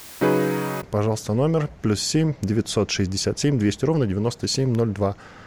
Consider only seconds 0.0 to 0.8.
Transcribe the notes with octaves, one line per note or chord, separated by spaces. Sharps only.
C#3 F#3 D#4 G#4 B4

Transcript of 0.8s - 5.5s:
Пожалуйста, номер плюс 7 967 200 ровно 9702.